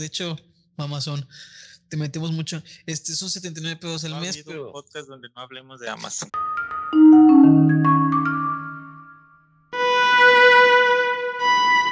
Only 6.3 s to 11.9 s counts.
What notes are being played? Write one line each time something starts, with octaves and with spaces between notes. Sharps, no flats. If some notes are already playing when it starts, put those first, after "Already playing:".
D#6
F6
D#6
D#4
F#5
C#4
D#3
G#6
C#6
D6
F6
B4
B5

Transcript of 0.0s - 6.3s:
De hecho, Amazon, te metemos mucho. Este son 79 pesos al No ha mes, habido un pero. podcast donde no hablemos de Amazon.